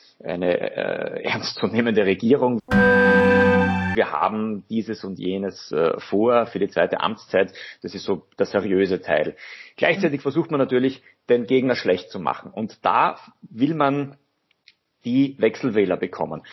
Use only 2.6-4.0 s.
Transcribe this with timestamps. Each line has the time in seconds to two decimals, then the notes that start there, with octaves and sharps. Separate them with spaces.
2.71 F#2 G3 B3 G5 A5 G6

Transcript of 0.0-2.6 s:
eine äh, ernstzunehmende Regierung.